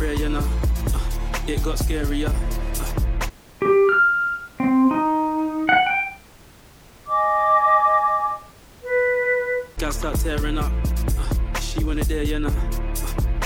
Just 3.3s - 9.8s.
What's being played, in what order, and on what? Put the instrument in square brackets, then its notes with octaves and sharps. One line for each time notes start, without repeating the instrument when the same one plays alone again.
[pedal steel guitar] G4
F6
C4
D#4
F#5
G5
[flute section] D#5 G#5 D6
B4